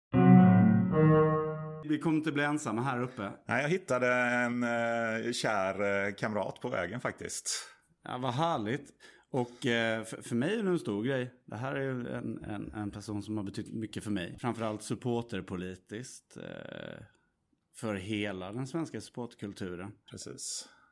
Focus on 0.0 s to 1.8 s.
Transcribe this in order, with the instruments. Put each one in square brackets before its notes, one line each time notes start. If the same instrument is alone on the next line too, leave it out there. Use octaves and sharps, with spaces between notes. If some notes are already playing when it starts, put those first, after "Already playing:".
[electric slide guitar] C3 [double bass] F#3
[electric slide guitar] A2
[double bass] D#3